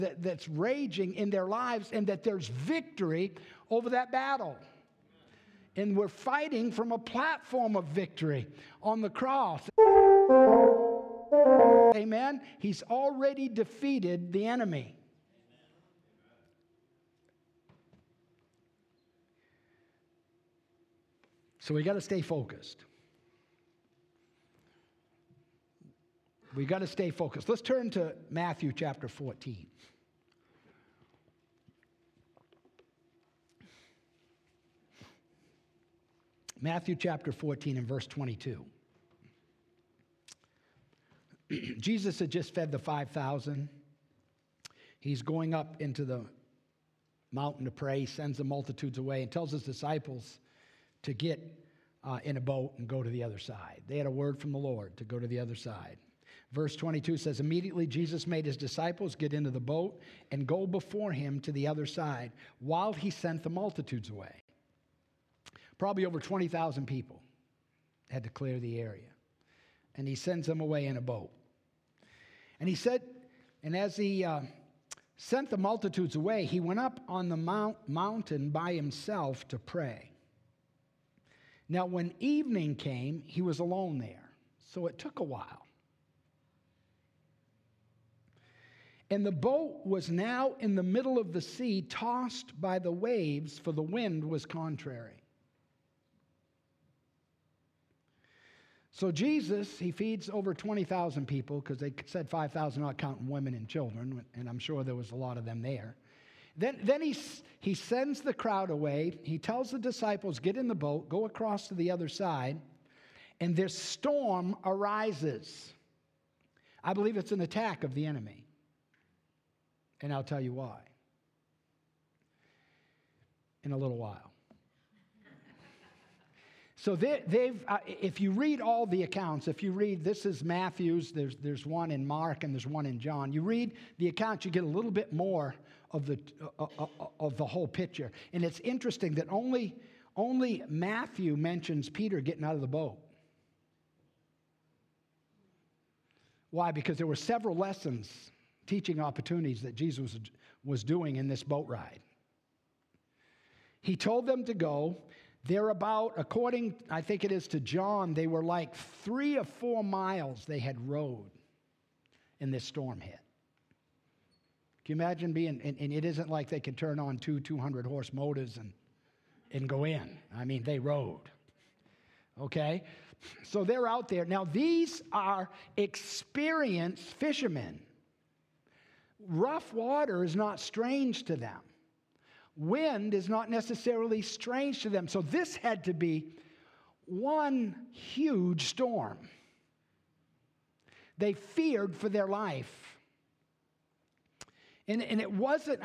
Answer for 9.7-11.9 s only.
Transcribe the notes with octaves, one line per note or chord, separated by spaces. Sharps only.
A4
G4
C4
A3
A#3
D4
C4
A#3